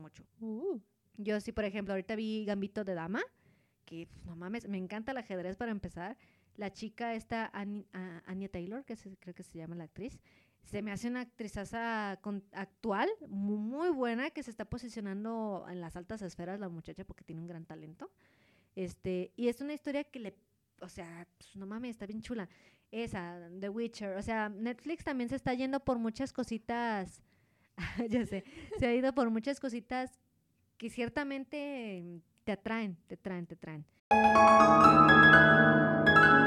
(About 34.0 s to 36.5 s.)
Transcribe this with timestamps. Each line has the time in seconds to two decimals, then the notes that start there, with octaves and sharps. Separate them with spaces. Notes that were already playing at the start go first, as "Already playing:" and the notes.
34.11 A3 G#5
34.24 G#5
34.35 E4 C#6
34.47 C#6
34.60 D#3 D#6
34.81 D#6
34.84 D#3 E6
35.09 A3 G#6
35.23 G#6
35.33 E4 F#6
35.58 D#3
35.83 D#3
36.06 G#3 G#6
36.16 E6
36.23 F#6
36.31 C#4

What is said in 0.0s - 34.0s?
mucho. Uh. Yo sí, por ejemplo, ahorita vi Gambito de Dama que no mames, me encanta el ajedrez para empezar. La chica esta, Anya Taylor, que creo que se llama la actriz, se me hace una actriz actual muy, buena que se está posicionando en las altas esferas la muchacha porque tiene un gran talento. Este, y es una historia que le, o sea, pues, no mames, está bien chula. Esa, The Witcher, o sea, Netflix también se está yendo por muchas cositas, ya sé, se ha ido por muchas cositas que ciertamente te atraen, te traen, te traen.